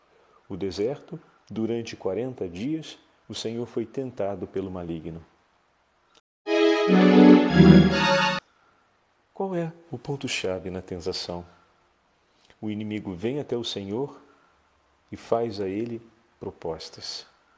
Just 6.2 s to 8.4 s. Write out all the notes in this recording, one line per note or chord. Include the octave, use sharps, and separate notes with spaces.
E4 G#4 D#5 G#5
F#3 B3 D4 G#4 A4
D#2 E3 F#3 G3 F5 G#6
C#5 A5 A#5 D#6 F6 F#6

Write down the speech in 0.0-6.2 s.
o deserto, durante 40 dias, o Senhor foi tentado pelo maligno.